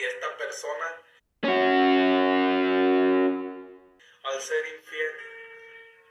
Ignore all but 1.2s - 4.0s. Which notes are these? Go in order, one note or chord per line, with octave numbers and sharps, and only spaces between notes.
C#4 F#4